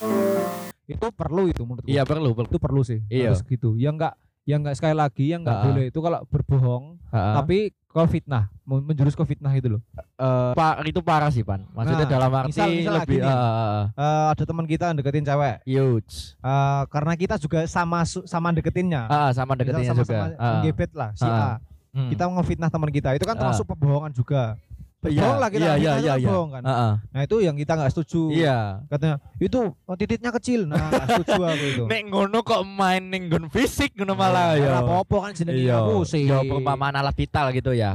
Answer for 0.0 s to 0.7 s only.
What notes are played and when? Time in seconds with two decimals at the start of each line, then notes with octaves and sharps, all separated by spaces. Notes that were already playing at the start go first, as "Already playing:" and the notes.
Already playing: A2 A3
0.10 G3 D4
0.36 F3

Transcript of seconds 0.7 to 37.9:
Itu perlu itu menurutku. iya perlu perlu Itu perlu sih. Iya. Harus gitu. Yang enggak yang enggak sekali lagi yang enggak boleh itu kalau berbohong Ah, ah. tapi fitnah, men- menjurus ke fitnah itu loh. Eh, pak itu parah sih pan maksudnya Nah, dalam arti misal- misal lebih gini. ah. Eh, ada teman kita yang deketin cewek. huge Eh, karena kita juga sama sama deketinnya. ah, sama Misal deketinnya sama-sama juga ngebet lah si Ah. A. Hmm. Kita ngefitnah teman kita. Itu kan termasuk pembohongan juga. Iya, Bohong lah kita, iya, kita iya, itu iya, kan iya. bohong kan. Ah, ah. Nah itu yang kita nggak setuju. iya Katanya itu oh, titiknya kecil. Nah nggak setuju aku itu. Nek ngono kok main ning nggon fisik ngono malah ya. Ora apa-apa kan jenenge Iya. aku sih. Ya perumpamaan alat vital gitu ya.